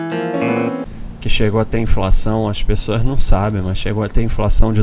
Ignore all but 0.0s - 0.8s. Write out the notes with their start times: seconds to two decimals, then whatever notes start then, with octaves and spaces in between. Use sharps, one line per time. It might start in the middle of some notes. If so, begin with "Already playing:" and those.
Already playing: E3
0.12 F3 A#3
0.34 C#4
0.42 A#2
0.48 B3
0.56 C4